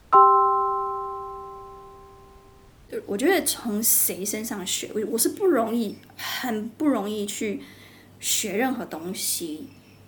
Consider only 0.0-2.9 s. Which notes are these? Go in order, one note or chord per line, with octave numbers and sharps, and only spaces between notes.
G4 G5 C6 E6